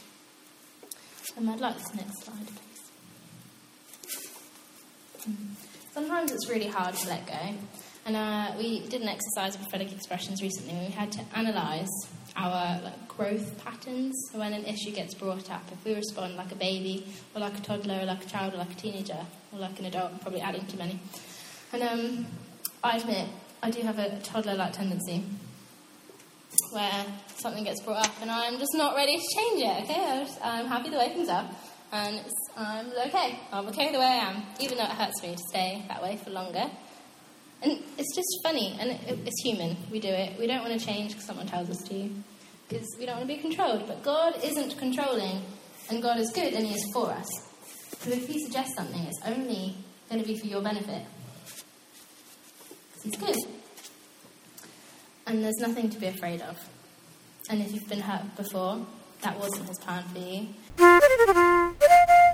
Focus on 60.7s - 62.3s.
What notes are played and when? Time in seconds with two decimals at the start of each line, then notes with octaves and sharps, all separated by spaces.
60.79 F4
61.01 D5
61.09 C5
61.18 A#4
61.27 G4
61.34 F4
61.81 D5
61.89 F5
62.08 F5